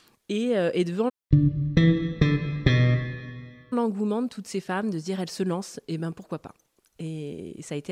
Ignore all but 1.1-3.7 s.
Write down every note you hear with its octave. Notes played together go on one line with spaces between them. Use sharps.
D3
E3
D3
B2